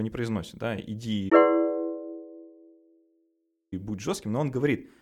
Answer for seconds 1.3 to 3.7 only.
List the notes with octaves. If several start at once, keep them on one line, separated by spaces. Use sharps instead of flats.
E4 G#4 B4 D5 F#5 C6